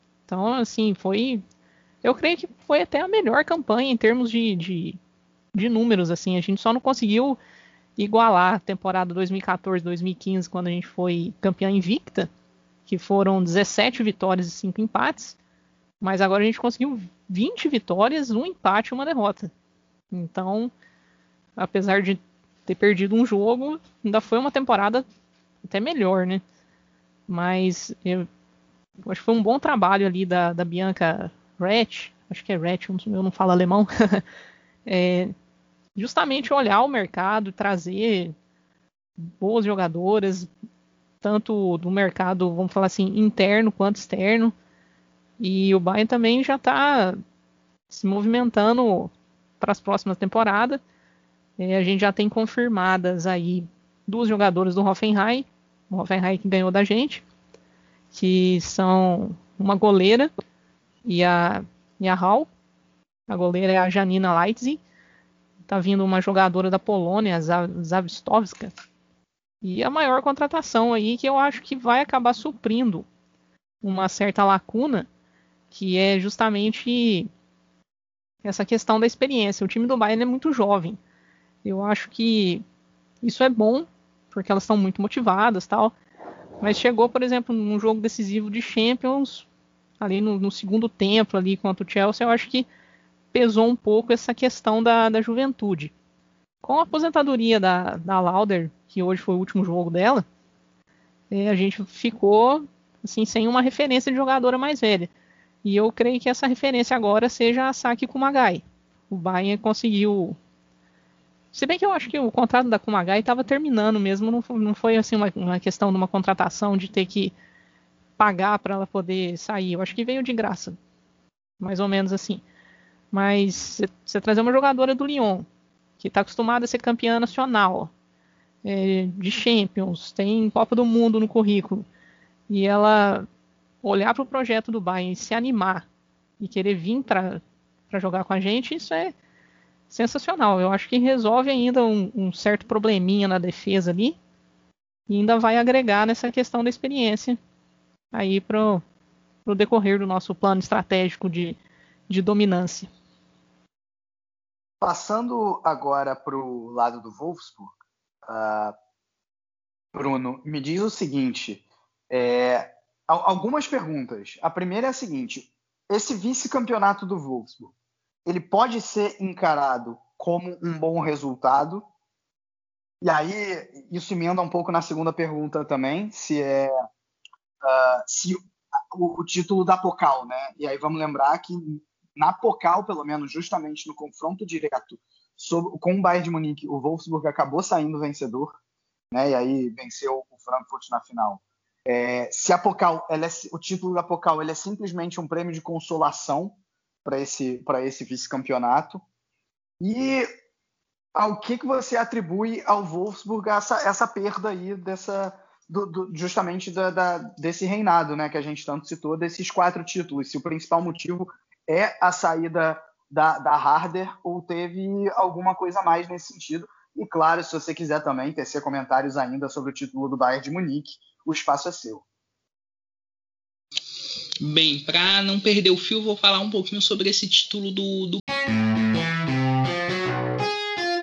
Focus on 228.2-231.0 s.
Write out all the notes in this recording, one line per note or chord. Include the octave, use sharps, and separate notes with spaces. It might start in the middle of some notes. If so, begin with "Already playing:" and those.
C#4
A2
A2
E3
C3
F3
F#3
B1
G#4
F4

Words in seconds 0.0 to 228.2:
Então, assim, foi. Eu creio que foi até a melhor campanha em termos de, de, de números. assim. A gente só não conseguiu igualar a temporada 2014-2015, quando a gente foi campeão invicta, que foram 17 vitórias e 5 empates. Mas agora a gente conseguiu 20 vitórias, um empate e uma derrota. Então, apesar de ter perdido um jogo, ainda foi uma temporada até melhor, né? Mas eu acho que foi um bom trabalho ali da, da Bianca Rett, acho que é Rett, eu não falo alemão, é, justamente olhar o mercado, trazer boas jogadoras, tanto do mercado, vamos falar assim, interno quanto externo. E o Bayern também já está se movimentando para as próximas temporadas. É, a gente já tem confirmadas aí duas jogadoras do Hoffenheim, o Hoffenheim que ganhou da gente, que são uma goleira e a, e a Hall. A goleira é a Janina Leitzig. Tá vindo uma jogadora da Polônia, Zawistowska. E a maior contratação aí que eu acho que vai acabar suprindo uma certa lacuna, que é justamente essa questão da experiência. O time do Bayern é muito jovem. Eu acho que isso é bom, porque elas estão muito motivadas tal. Mas chegou, por exemplo, num jogo decisivo de Champions, ali no, no segundo tempo, ali contra o Chelsea, eu acho que pesou um pouco essa questão da, da juventude. Com a aposentadoria da, da Lauder, que hoje foi o último jogo dela, é, a gente ficou assim, sem uma referência de jogadora mais velha. E eu creio que essa referência agora seja a Saki Kumagai. O Bayern conseguiu se bem que eu acho que o contrato da Kumagai estava terminando mesmo, não foi, não foi assim uma, uma, questão de uma contratação de ter que pagar para ela poder sair. Eu acho que veio de graça, mais ou menos assim. Mas você trazer uma jogadora do Lyon, que está acostumada a ser campeã nacional, é, de Champions, tem Copa do Mundo no currículo, e ela olhar para o projeto do Bayern e se animar e querer vir para jogar com a gente, isso é sensacional. Eu acho que resolve ainda um, um certo probleminha na defesa ali e ainda vai agregar nessa questão da experiência aí para o decorrer do nosso plano estratégico de, de dominância. Passando agora para o lado do Wolfsburg, uh, Bruno, me diz o seguinte: é, algumas perguntas. A primeira é a seguinte: esse vice-campeonato do Wolfsburg, ele pode ser encarado como um bom resultado? E aí, isso emenda um pouco na segunda pergunta também, se é uh, se o, o, título da Pocal, né? E aí vamos lembrar que na Pocal, pelo menos, justamente no confronto direto sobre, com o Bayern de Munique, o Wolfsburg acabou saindo vencedor, né? E aí venceu o Frankfurt na final. É, se a Pocal, é, o título da Pocal ele é simplesmente um prêmio de consolação para esse, para esse vice-campeonato. E ao que, que você atribui ao Wolfsburg essa, essa perda aí dessa, do, do, justamente da, da, desse reinado, né, que a gente tanto citou, desses quatro títulos. Se o principal motivo é a saída da, da Harder ou teve alguma coisa mais nesse sentido. E claro, se você quiser também tecer comentários ainda sobre o título do Bayern de Munique, o espaço é seu. Bem, para não perder o fio, vou falar um pouquinho sobre esse título do, do